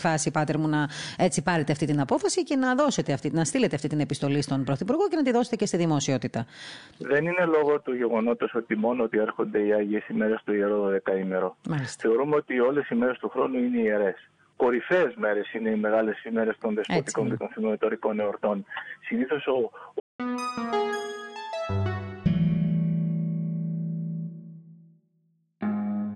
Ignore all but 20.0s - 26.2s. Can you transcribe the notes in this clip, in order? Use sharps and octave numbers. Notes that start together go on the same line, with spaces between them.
B3
D#6
A#3
G#4
G#6
A5
E5
G2
F#4
E3 F#3 G3 A3
G#2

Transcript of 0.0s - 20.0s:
φάση, Πάτερ μου, να έτσι πάρετε αυτή την απόφαση και να, δώσετε αυτή, να στείλετε αυτή την επιστολή στον Πρωθυπουργό και να τη δώσετε και στη δημοσιότητα; Δεν είναι λόγω του γεγονότος ότι μόνο ότι έρχονται οι Άγιες ημέρε του ιερό δεκαήμερο. Θεωρούμε ότι όλες οι μέρες του χρόνου είναι ιερές κορυφαίες μέρες είναι οι μεγάλες ημέρες των δεσποτικών και των θυμοετορικών εορτών. Συνήθως ο, ο